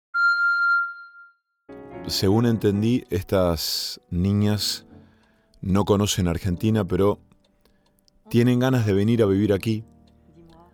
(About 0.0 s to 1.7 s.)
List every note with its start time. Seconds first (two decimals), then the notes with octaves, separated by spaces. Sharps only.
0.14 F6